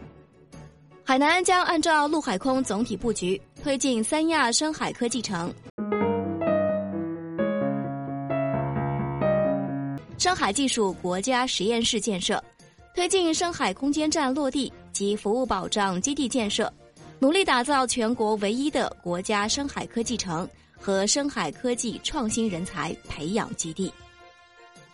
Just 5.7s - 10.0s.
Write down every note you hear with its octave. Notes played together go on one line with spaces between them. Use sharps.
G#3
G#4
G2 A#4
E3
E5
G2 D#5
G2
E3
E3
G#3 C#5
C#3
C#3
C#3
C#3 E5
C#2
C#2
C#2
G3 D#5
C#3
C#3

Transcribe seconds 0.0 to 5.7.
海南将按照陆海空总体布局，推进三亚深海科技城、